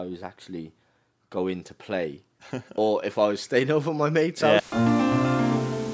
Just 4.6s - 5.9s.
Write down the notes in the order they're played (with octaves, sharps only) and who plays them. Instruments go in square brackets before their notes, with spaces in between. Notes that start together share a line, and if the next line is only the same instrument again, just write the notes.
[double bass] A#2 [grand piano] F4
[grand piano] D4
C4
[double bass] C3 [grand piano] D4
[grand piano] F4
A#3
A3
A3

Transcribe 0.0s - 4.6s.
was actually going to play or if I was staying over at my mate's house.